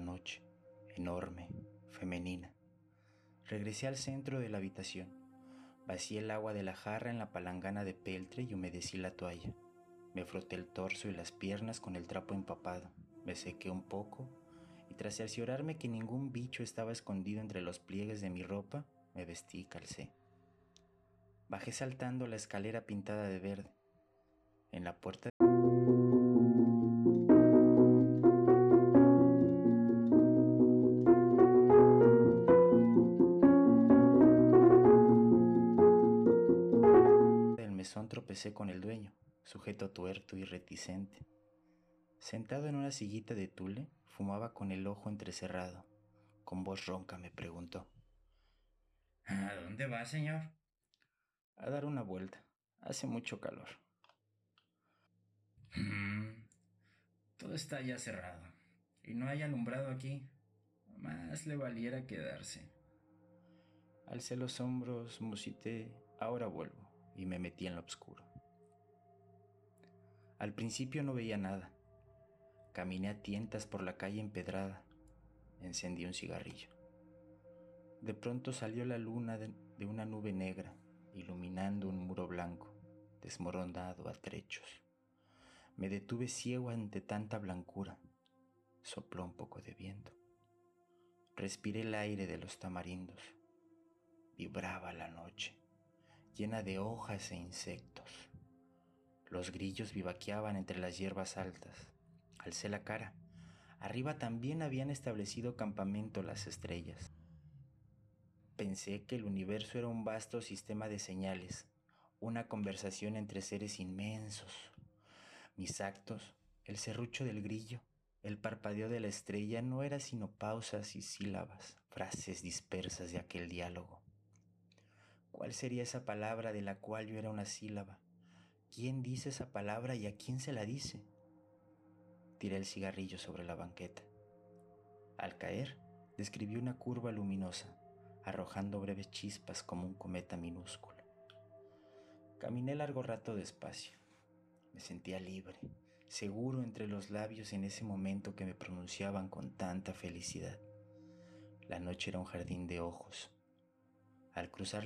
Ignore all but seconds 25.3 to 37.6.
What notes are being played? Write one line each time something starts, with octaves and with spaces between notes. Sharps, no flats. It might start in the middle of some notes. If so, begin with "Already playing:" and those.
B2 F4
B2
B2
B2
A#2
A#2
A#2
F3
B2 D#4
B2
B2
B2
B2 F4
B2 F#4
B2 F4
B2 C#4
F3
F3
A#2
A#2
B2 D#4
B2
B2
B2
B2 F4
B2
F#4
B2
G#4
B2
A#2 A#4
F3
F3 B4
A#2
F3
F3
F3 C#4
A#2
B2 C#4
B2
D#4
B2
F#4
B2 F4
F#4
A#2 G#4
A#2
F3
A#2
F3 G#4
A#2
F3 A#4
F3
A#2 A#4
G#4
A#2 F#4
G#4
A#2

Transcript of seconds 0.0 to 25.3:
noche, enorme, femenina. Regresé al centro de la habitación. Vacié el agua de la jarra en la palangana de peltre y humedecí la toalla. Me froté el torso y las piernas con el trapo empapado. Me sequé un poco y tras cerciorarme que ningún bicho estaba escondido entre los pliegues de mi ropa, me vestí y calcé. Bajé saltando la escalera pintada de verde. En la puerta